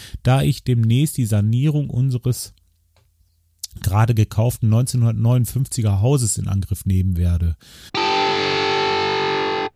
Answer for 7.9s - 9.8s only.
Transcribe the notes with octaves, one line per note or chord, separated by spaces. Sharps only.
G4 A4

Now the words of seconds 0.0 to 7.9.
da ich demnächst die Sanierung unseres gerade gekauften 1959er Hauses in Angriff nehmen werde.